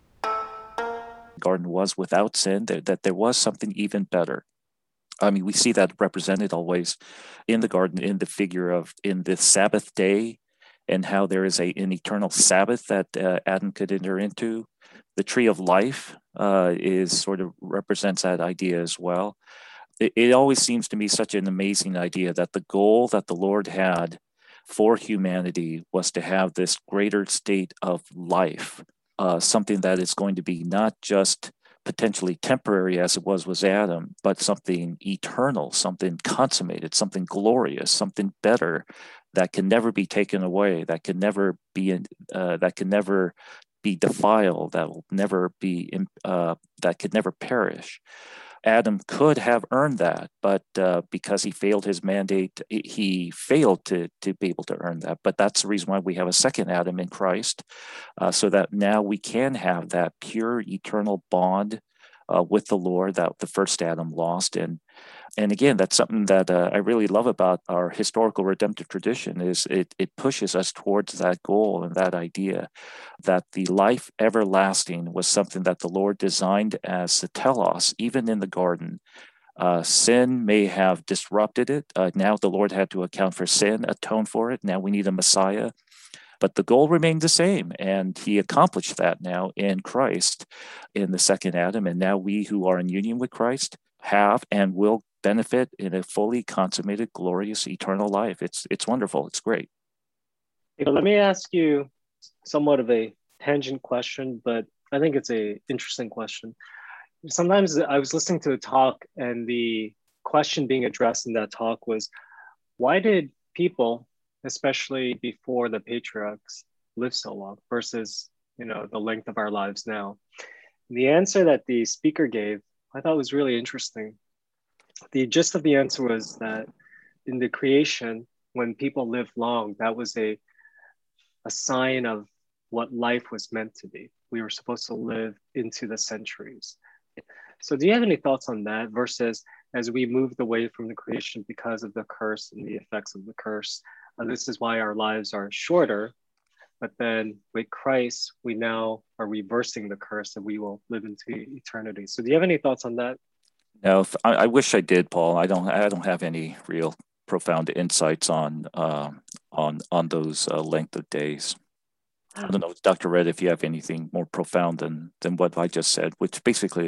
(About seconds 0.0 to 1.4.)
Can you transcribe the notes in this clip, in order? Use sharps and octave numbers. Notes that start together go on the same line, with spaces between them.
A3
A#3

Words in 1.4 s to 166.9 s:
garden was without sin that, that there was something even better. I mean we see that represented always in the garden in the figure of in the sabbath day and how there is a an eternal sabbath that uh, adam could enter into. The tree of life uh, is sort of represents that idea as well. It, it always seems to me such an amazing idea that the goal that the lord had for humanity was to have this greater state of life, uh, something that is going to be not just potentially temporary as it was with Adam, but something eternal, something consummated, something glorious, something better that can never be taken away, that can never be uh, that can never be defiled, that will never be uh, that could never perish. Adam could have earned that, but uh, because he failed his mandate, he failed to, to be able to earn that. But that's the reason why we have a second Adam in Christ, uh, so that now we can have that pure eternal bond uh, with the Lord that the first Adam lost. And and again, that's something that uh, I really love about our historical redemptive tradition is it it pushes us towards that goal and that idea that the life everlasting was something that the Lord designed as the telos, even in the garden. Uh, sin may have disrupted it. Uh, now the Lord had to account for sin, atone for it. Now we need a Messiah but the goal remained the same. And he accomplished that now in Christ in the second Adam. And now we who are in union with Christ have and will benefit in a fully consummated, glorious, eternal life. It's it's wonderful. It's great. Let me ask you somewhat of a tangent question, but I think it's a interesting question. Sometimes I was listening to a talk, and the question being addressed in that talk was, why did people, especially before the patriarchs, live so long versus you know the length of our lives now? And the answer that the speaker gave, I thought it was really interesting. The gist of the answer was that in the creation, when people lived long, that was a a sign of what life was meant to be. We were supposed to live into the centuries. So, do you have any thoughts on that versus as we moved away from the creation because of the curse and the effects of the curse? Uh, this is why our lives are shorter. But then with Christ, we now are reversing the curse and we will live into eternity. So, do you have any thoughts on that? No, I, I wish I did, Paul. I don't. I don't have any real profound insights on uh, on on those uh, length of days. I don't know, Dr. Redd, if you have anything more profound than than what I just said, which basically